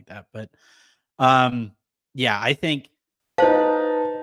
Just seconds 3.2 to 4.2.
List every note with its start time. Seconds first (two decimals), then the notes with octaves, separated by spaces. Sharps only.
3.38 D#4 B4 C5 F5 A5